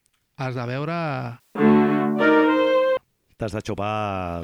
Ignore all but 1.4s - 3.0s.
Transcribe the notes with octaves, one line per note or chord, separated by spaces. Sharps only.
D3 A3 F#4
D#4 A#4 D5
C5